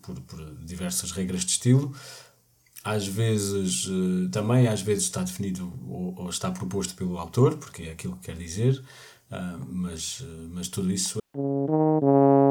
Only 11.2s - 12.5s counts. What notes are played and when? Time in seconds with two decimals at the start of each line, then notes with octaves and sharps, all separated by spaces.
11.35 C#3
11.68 D#3
12.02 C#3